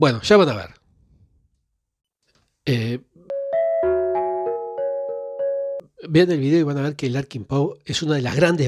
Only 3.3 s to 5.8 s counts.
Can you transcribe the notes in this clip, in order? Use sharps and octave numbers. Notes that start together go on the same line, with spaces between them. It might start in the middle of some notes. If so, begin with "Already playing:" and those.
Already playing: C#5
E5
F#4
G#5
A#4
C#5
A#4
C#5